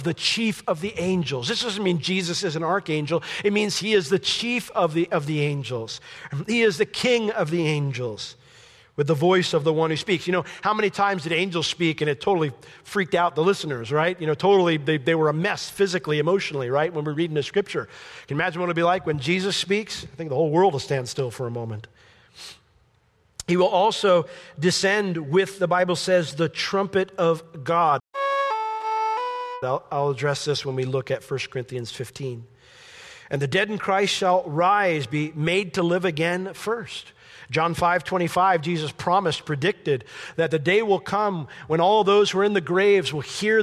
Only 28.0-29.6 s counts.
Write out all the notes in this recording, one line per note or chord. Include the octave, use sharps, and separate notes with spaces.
C#5
A4
A4
B4